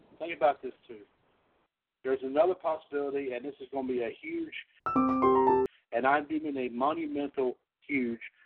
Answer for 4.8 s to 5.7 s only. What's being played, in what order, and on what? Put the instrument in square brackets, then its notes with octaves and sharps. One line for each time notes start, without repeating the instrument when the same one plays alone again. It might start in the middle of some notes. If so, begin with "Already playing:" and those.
[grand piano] E6
[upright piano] C4 [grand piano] D6
[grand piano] D6
[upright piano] G4 [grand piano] C6
[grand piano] A#5
[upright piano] G4 [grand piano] A5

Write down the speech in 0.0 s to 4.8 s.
think about this too. There's another possibility, and this is going to be a huge,